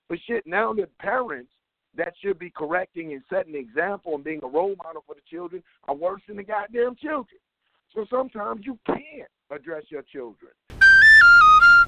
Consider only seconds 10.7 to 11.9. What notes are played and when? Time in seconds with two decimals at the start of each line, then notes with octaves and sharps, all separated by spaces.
10.81 G6
11.02 A6
11.21 F6
11.41 D#6
11.61 F6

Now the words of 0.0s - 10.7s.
But shit, now the parents that should be correcting and setting an example and being a role model for the children are worse than the goddamn children. So sometimes you can't address your children.